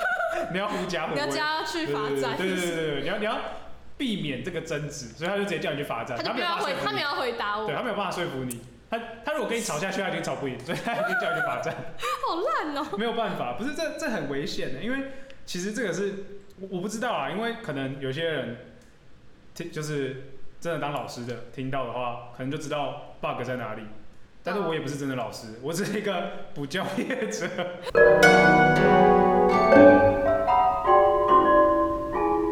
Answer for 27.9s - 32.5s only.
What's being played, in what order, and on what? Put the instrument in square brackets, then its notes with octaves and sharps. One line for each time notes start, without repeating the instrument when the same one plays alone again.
[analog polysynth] D#3 F#3 B4 [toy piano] A#4 D5
[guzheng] E2 [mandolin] F#5
[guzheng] F#3 G3 B3 [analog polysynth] G#4 B4 C#5
[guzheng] A3 G4 A4 [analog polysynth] C#7
[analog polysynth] G2 G3 D6 [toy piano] D4 C#5 [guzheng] G#5 A5
[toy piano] E5 E6
F#5 A#5 B5 D#6
F4 F#4 G#4 D5 G5 C6
C#4 E4 F#4 C5 C6 D6
D5
E4 F4 G#4 G#5 A5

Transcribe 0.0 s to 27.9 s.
你要狐假虎威，你要加去罚站，对对对对，你要你要。避免这个争执，所以他就直接叫你去罚站。他没有回，他没有回答我。对，他没有办法说服你。他他如果跟你吵下去，他已经吵不赢，所以他就叫你去罚站。好烂哦！没有办法，不是这这很危险的，因为其实这个是我我不知道啊，因为可能有些人 听就是真的当老师的，听到的话，可能就知道 bug 在哪里。但是我也不是真的老师，我只是一个补教业者，